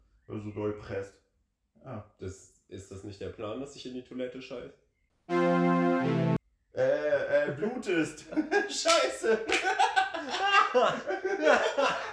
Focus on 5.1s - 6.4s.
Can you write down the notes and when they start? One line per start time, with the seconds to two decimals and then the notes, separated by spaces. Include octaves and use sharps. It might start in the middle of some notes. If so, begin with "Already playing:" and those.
5.28 F3 C4 F4 C5
5.99 C3 E3 A3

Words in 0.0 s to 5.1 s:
Weil du so doll presst. Ja. Das, ist das nicht der Plan, dass ich in die Toilette scheiß?